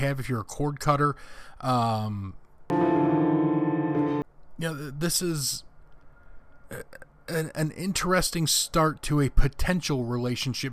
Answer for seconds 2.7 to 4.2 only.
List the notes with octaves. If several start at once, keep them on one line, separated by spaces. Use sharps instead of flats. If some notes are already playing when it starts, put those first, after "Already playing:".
Already playing: D3 E3 F3
E3
D3
D#3
D3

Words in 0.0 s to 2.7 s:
have if you're a cord cutter. Um,